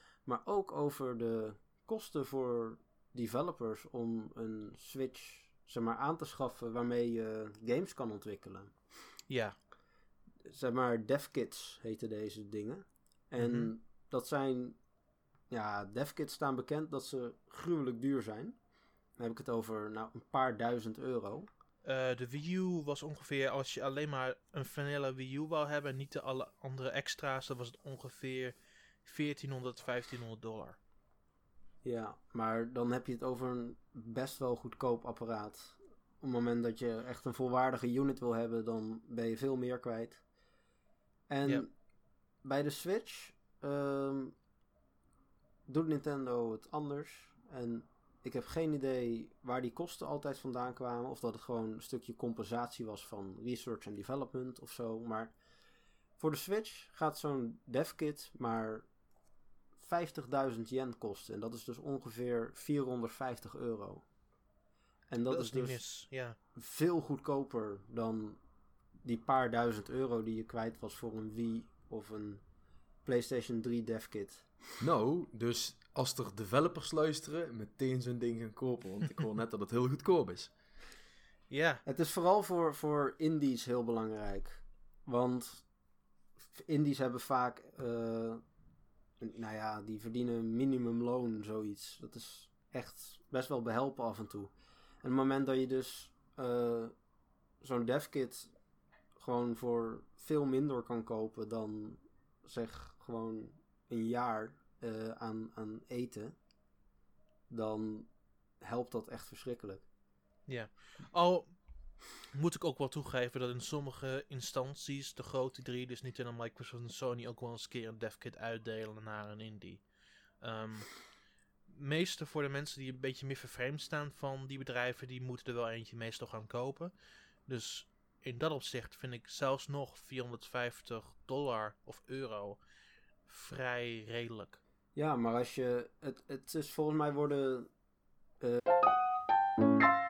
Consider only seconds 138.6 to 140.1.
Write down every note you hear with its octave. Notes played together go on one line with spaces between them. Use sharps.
C5 F5 A5
F#5 D#6
G5 A5
A2 C#4
F5 C6 E6 A6 A#6 C7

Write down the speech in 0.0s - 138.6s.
Maar ook over de kosten voor developers om een Switch zeg maar, aan te schaffen waarmee je games kan ontwikkelen. Ja, Zeg maar, devkits heten deze dingen. En Mhm. Dat zijn, ja, devkits staan bekend dat ze gruwelijk duur zijn. Dan heb ik het over, nou, een paar duizend euro. eh, de Wii U was ongeveer, als je alleen maar een vanilla Wii U wou hebben, en niet de alle andere extra's, dan was het ongeveer 1400, 1500 dollar. Ja, maar dan heb je het over een best wel goedkoop apparaat. Op het moment dat je echt een volwaardige unit wil hebben, dan ben je veel meer kwijt. En Ja. bij de Switch ehm, doet Nintendo het anders. En ik heb geen idee waar die kosten altijd vandaan kwamen. Of dat het gewoon een stukje compensatie was van research en development of zo. Maar voor de Switch gaat zo'n devkit maar 50.000 yen kosten. En dat is dus ongeveer 450 euro. En dat, Dat, is dus. Ja. veel goedkoper dan die paar duizend euro die je kwijt was voor een Wii of een PlayStation 3 devkit. Nou, dus als er developers luisteren, meteen zo'n ding gaan kopen. Want ik hoor net dat het heel goedkoop is. ja, Het is vooral voor, voor indies heel belangrijk. Want indies hebben vaak, eh, nou ja, die verdienen minimumloon, zoiets. Dat is echt best wel behelpen af en toe. En op het moment dat je dus eh, zo'n devkit gewoon voor veel minder kan kopen dan zeg gewoon een jaar eh, aan, aan eten, dan helpt dat echt verschrikkelijk. Ja. Al moet ik ook wel toegeven dat in sommige instanties de grote drie, dus Nintendo, Microsoft en Sony, ook wel eens een keer een devkit uitdelen naar een indie. Ehm meeste voor de mensen die een beetje meer vervreemd staan van die bedrijven, die moeten er wel eentje meestal gaan kopen. Dus in dat opzicht vind ik zelfs nog 450 dollar of euro vrij redelijk. Ja, maar als je. Het, het is volgens mij worden. eh,